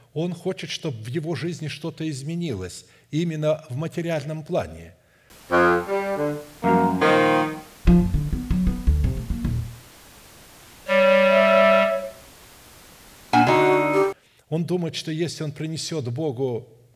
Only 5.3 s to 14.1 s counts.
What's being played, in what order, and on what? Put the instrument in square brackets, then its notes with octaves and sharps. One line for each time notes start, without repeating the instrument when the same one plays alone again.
[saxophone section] F2
G3
D3
[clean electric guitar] F#2 [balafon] F3 G3 F#4 [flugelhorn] A#3
[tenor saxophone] D#3 [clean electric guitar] A#3 F4 [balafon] A#4 D#5 [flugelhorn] C5
[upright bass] F3
F#1
D3
B3
F#3
B3
D2
C3
A3
A#3
D#1
[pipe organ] G3 [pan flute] C#5
[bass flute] E5
[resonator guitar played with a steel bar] A#2 F#5 G#5 [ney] D4
[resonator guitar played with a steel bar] D3 D#4 [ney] F#4
[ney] G4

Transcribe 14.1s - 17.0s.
Он думает, что если он принесет Богу